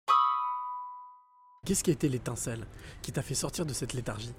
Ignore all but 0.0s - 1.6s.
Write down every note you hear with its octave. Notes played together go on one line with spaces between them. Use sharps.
B5 C#6 D#6 E6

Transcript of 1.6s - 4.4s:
Qu'est-ce qui a été l'étincelle qui t'a fait sortir de cette léthargie?